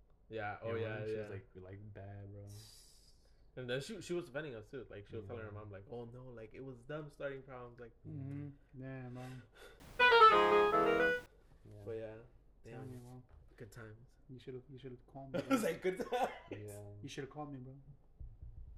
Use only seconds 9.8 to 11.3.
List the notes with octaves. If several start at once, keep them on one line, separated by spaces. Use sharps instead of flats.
B4
A#4
A4
G#2 F3 G#3 G#4
G#4
E2 C#3 E3 G#3 A4
A#4
B4